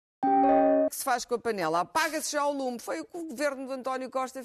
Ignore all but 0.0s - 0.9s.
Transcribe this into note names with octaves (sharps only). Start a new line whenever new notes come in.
C#4 G4 G5
C#5
D#5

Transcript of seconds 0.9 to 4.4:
que se faz com a panela? Apaga-se já o lume. Foi o que o governo de António Costa